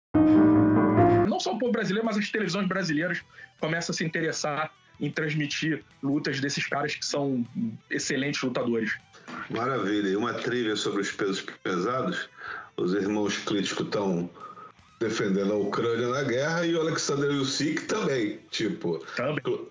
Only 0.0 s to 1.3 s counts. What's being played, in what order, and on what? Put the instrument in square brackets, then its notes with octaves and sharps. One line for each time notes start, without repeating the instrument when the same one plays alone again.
[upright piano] A#1 [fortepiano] D#4
[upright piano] A2 G3
A#1
A2 G3
[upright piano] A#1 [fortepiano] F4